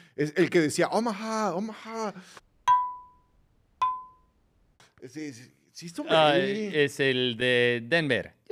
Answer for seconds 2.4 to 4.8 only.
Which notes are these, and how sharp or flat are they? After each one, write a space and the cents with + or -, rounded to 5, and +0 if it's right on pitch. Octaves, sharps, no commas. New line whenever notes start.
B5 +15
B5 +45